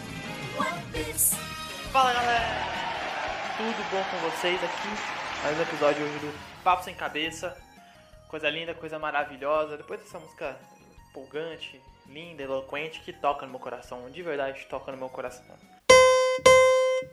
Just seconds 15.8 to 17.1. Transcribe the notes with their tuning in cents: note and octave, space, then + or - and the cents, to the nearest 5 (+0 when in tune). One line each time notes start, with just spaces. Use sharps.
C5 -30
C5 -20